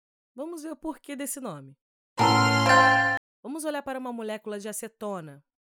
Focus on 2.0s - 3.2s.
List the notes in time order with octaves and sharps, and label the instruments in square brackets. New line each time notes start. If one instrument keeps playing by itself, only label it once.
[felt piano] A2 A5 E6 [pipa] B3 A#4 [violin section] C#4 C6 F6
[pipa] C5 G5 [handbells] F5 A6 [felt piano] D7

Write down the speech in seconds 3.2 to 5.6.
Vamos olhar para uma molécula de acetona